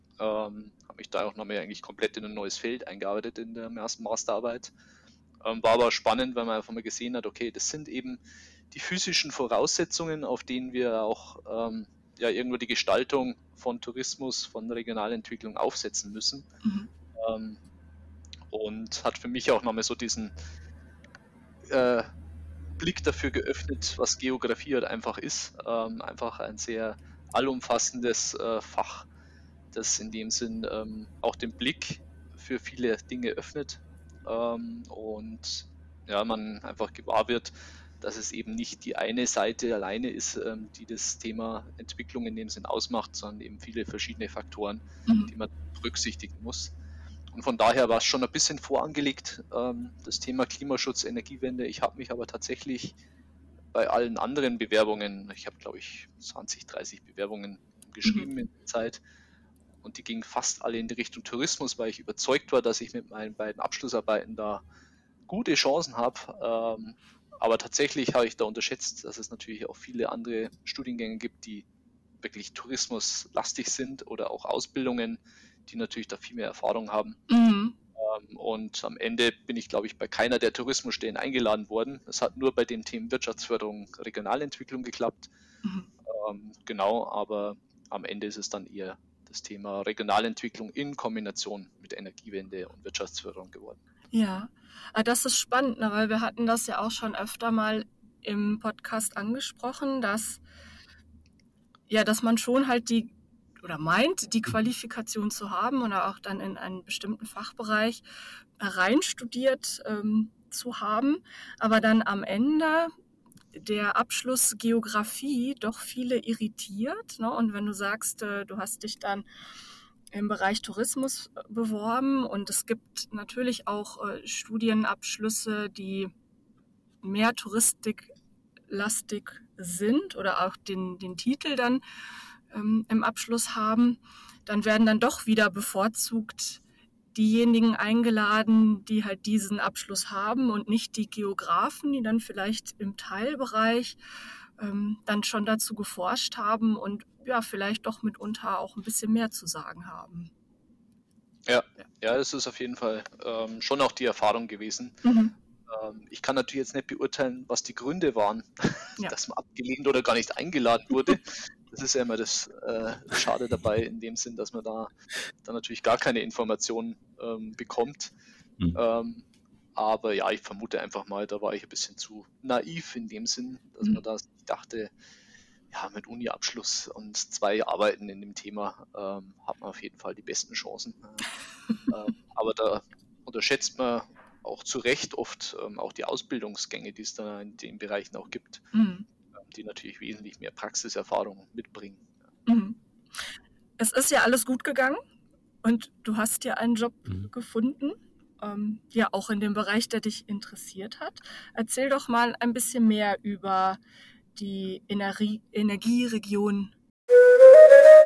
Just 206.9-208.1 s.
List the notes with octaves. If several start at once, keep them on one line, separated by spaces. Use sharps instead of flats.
B4
C5
D#5
C#5
D#5